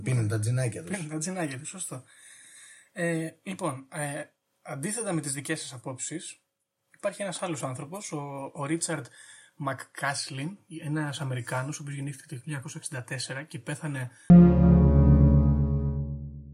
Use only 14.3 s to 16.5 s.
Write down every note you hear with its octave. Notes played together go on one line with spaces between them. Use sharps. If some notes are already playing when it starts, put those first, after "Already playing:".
Already playing: D2 C#3 F3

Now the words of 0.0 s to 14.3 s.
Πίνουν τα τζινάκια τους. Παίρνει τα τζινάκια τους, σωστό. Ε, λοιπόν, ε, αντίθετα με τις δικές σας απόψεις, υπάρχει ένας άλλος άνθρωπος, ο, ο Ρίτσαρντ Μακκάσλιν, ένας Αμερικάνος, ο οποίος γεννήθηκε το 1964 και πέθανε